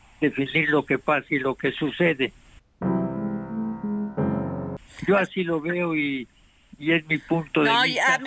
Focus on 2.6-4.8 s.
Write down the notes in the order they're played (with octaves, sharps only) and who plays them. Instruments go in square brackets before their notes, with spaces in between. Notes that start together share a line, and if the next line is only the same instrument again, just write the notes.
[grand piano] C2 C3 E3 C4 E4 [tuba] F#3
[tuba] G#3
A3
G#3
[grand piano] F#1 F#2 C#3 E3 C4 [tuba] G#3